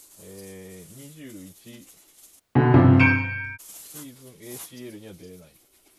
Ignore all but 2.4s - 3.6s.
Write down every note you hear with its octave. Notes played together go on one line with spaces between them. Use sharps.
B2 D3
G2 C3 F3 C4
A#5 G6 C#7 D7 E7